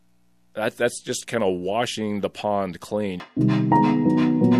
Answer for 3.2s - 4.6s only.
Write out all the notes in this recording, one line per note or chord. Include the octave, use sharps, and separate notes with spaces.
C3 D#3 G3
D#3 G#3 B3 A#5
D#3 F#3 B3
A#2 F#3 B3